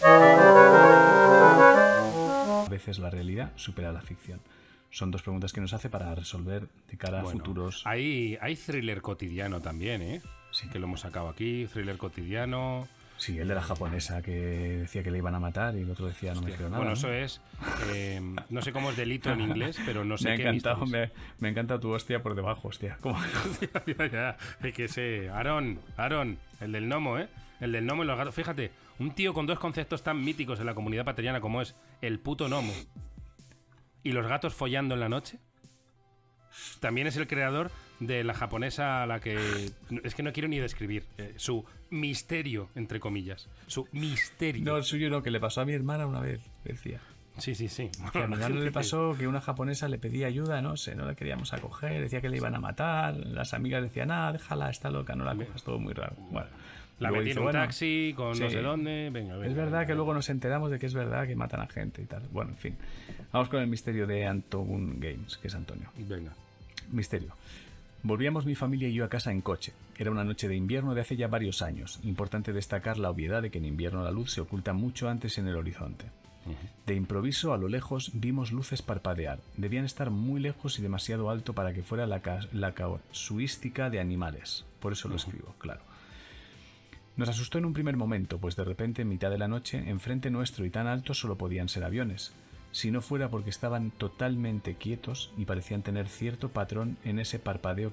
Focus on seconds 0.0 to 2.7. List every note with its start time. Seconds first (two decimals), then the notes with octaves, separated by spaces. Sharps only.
0.03 E3 C#5 D#5
0.20 C#3 D5 E5
0.37 G3 C5 D5
0.54 C#3 B4 C#5
0.71 E3 A#4 C5
0.82 C#5
0.88 C#3 A#4 C5
1.06 G3
1.23 C#3
1.30 C5
1.40 E3 A4 B4
1.57 C#4 B4 C#5
1.74 G#3 C5 D5
1.91 A2
2.08 E3
2.25 C#4
2.43 G#3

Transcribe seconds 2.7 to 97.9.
veces la realidad supera la ficción. Son dos preguntas que nos hace para resolver de cara a futuros. Hay, hay thriller cotidiano también, ¿eh? Sí. Que lo hemos sacado aquí, thriller cotidiano. Sí, el de la japonesa que decía que le iban a matar y el otro decía no me creo nada. bueno, ¿no? eso es. eh, no sé cómo es delito en inglés, pero no sé me ha qué encantado, me, me encanta tu hostia por debajo, hostia. ¿Cómo? ya, ya, es que sé. Aarón, Aarón, el del gnomo, ¿eh? El del gnomo y los gatos. Fíjate, un tío con dos conceptos tan míticos en la comunidad pateriana como es el puto gnomo y los gatos follando en la noche. También es el creador de la japonesa a la que. Es que no quiero ni describir. eh, su misterio, entre comillas. Su misterio. No, el suyo no, que le pasó a mi hermana una vez, decía. Sí, sí, sí. Que a mi Bueno, gente le pasó que una japonesa le pedía ayuda, no sé, no la queríamos acoger, decía que le iban a matar, las amigas decían, ah, déjala, está loca, no la cojas, todo muy raro. Bueno, La metí en un bueno, taxi con no sé dónde. Venga, venga. Es verdad venga. que luego nos enteramos de que es verdad que matan a gente y tal. Bueno, en fin. Vamos con el misterio de Antogun Games, que es Antonio. Venga. Misterio. Volvíamos mi familia y yo a casa en coche. Era una noche de invierno de hace ya varios años. Importante destacar la obviedad de que en invierno la luz se oculta mucho antes en el horizonte. De improviso, a lo lejos, vimos luces parpadear. Debían estar muy lejos y demasiado alto para que fuera la, ca- la casuística de animales. Por eso lo escribo, claro. Nos asustó en un primer momento, pues de repente, en mitad de la noche, enfrente nuestro y tan alto solo podían ser aviones. Si no fuera porque estaban totalmente quietos y parecían tener cierto patrón en ese parpadeo